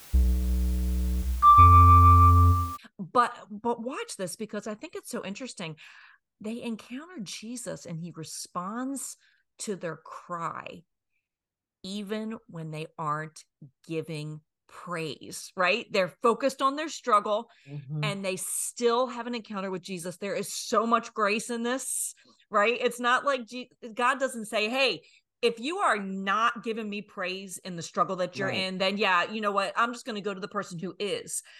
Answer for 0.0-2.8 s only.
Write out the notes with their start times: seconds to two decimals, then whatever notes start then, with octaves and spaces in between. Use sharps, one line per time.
0.13 B1
1.42 D6
1.58 F2